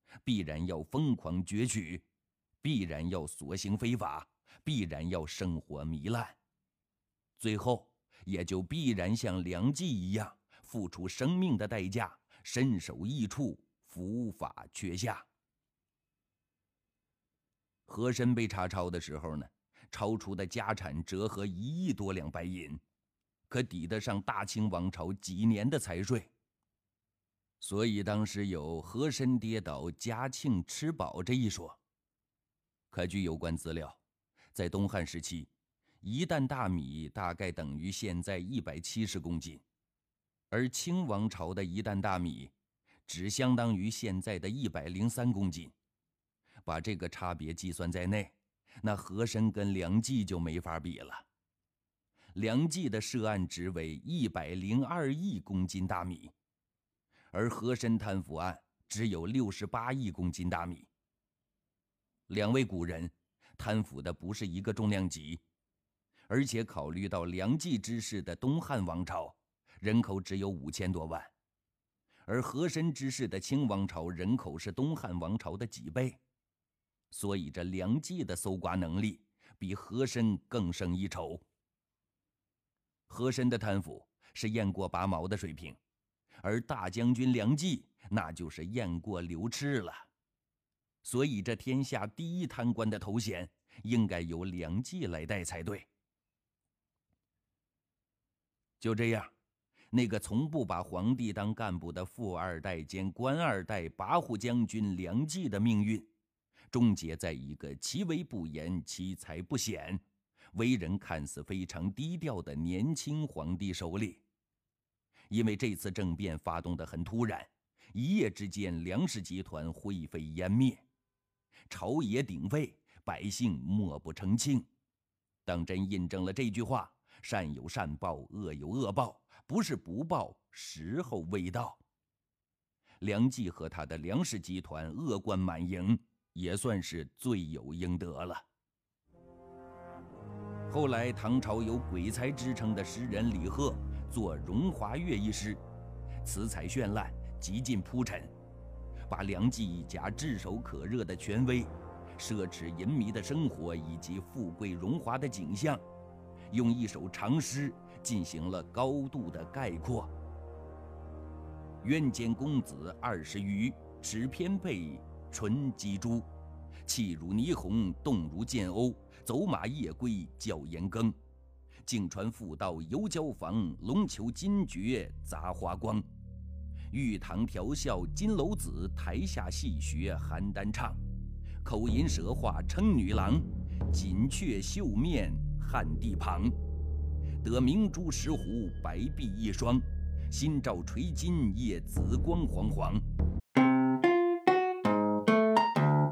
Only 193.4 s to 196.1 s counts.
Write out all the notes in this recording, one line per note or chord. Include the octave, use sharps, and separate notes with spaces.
C3
F4
F#4
G#2
A3
A#5
D2